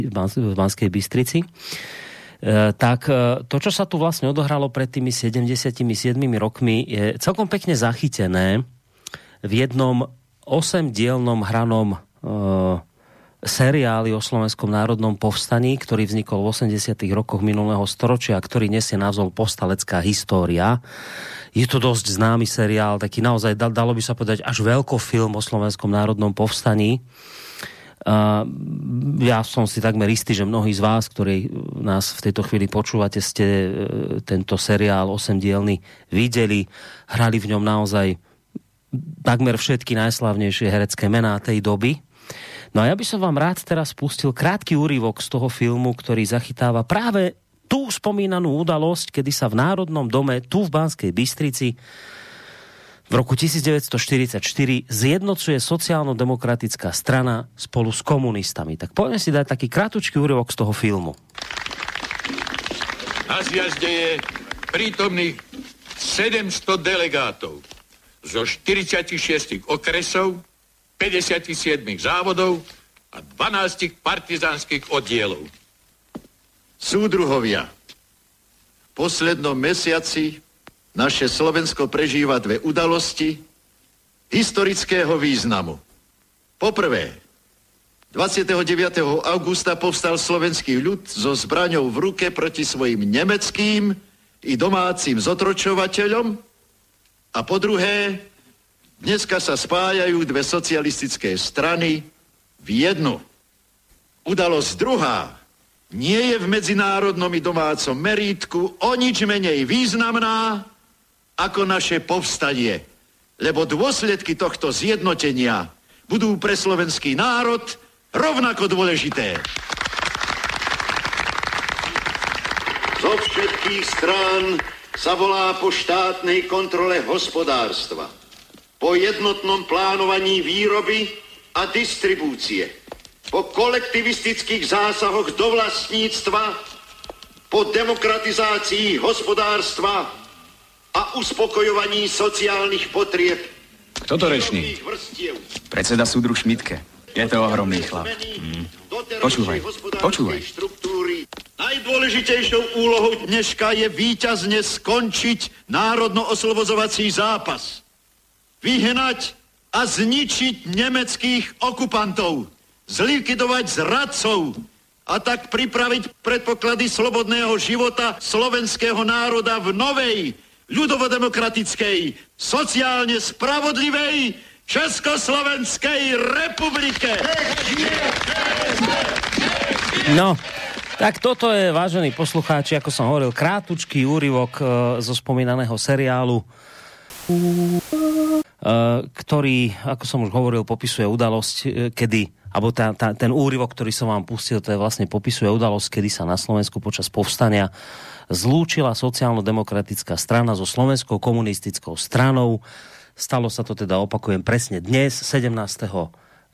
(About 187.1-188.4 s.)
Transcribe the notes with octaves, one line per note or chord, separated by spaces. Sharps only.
F3
D#4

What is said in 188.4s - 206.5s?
ktorý, ako som už hovoril, popisuje udalosť, e, kedy alebo tá, tá, ten úryvok, ktorý som vám pustil, to je vlastne popisuje udalosť, kedy sa na Slovensku počas povstania zlúčila sociálno-demokratická strana so slovenskou komunistickou stranou. Stalo sa to teda, opakujem, presne dnes, 17 e, e,